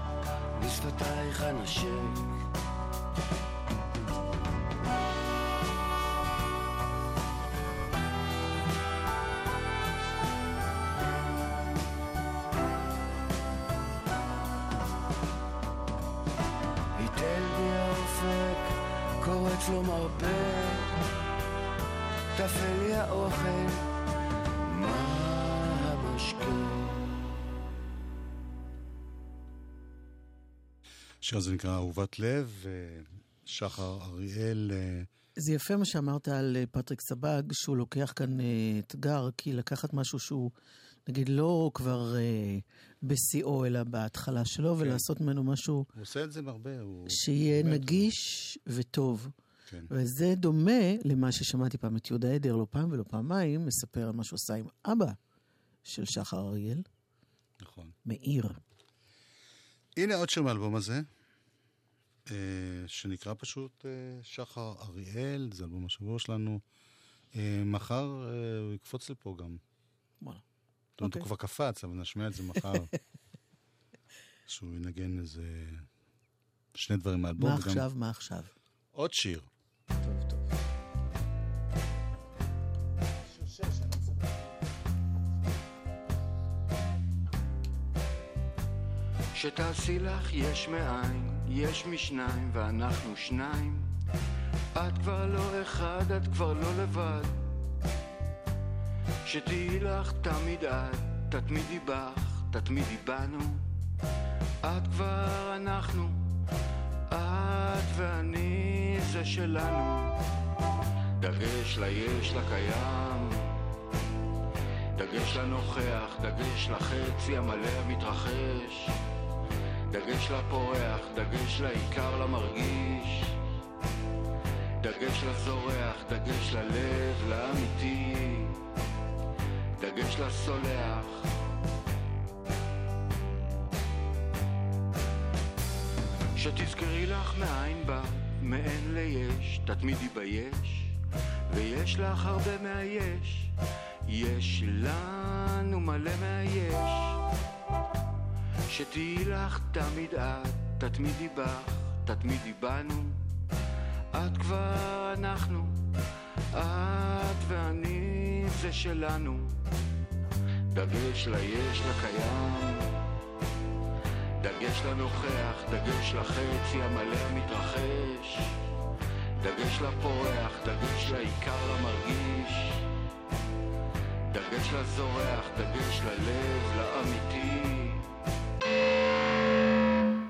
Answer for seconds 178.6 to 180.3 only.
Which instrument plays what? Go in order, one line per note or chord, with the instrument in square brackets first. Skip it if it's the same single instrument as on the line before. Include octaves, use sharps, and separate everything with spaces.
[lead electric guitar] A3 C5